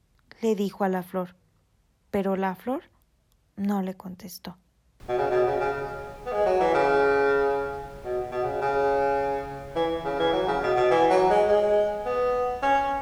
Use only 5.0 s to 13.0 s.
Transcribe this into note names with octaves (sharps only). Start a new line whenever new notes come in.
B2
C#3
B2
C#3
C#3
B3
G#3
F#3
E3
C#3
B2
B2
C#3
C#3
E3
C#3
E3
F#3
C#3
B2
B2
E3
F#3
G#3
G#3
B3
C#4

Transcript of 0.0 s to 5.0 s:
le dijo a la flor. Pero la flor no le contestó.